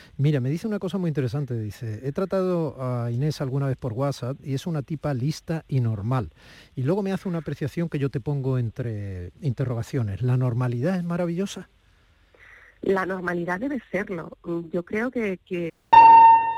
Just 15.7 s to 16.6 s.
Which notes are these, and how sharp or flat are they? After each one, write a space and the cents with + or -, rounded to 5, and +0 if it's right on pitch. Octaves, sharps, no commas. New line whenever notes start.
A#5 -45